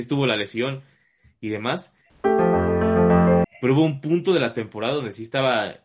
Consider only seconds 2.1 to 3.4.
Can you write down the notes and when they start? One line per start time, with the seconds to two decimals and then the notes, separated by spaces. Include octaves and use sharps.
2.24 A3 G4
2.39 F3
2.53 F2
2.68 F2
2.81 A3
2.96 F3
3.10 F2
3.27 C5